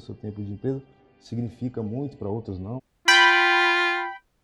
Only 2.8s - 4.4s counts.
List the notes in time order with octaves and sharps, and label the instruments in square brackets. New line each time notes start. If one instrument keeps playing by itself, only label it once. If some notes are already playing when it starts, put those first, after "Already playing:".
[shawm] F4 [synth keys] G5 B5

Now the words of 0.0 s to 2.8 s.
seu tempo de empresa significa muito para outros não.